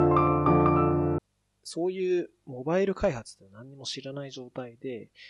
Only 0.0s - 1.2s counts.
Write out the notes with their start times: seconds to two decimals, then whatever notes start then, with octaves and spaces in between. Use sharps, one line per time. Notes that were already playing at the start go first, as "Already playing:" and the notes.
Already playing: F2 D3 F3 E6
0.11 C6
0.16 D6
0.46 F2 D3 F3 D6
0.66 D6
0.76 E6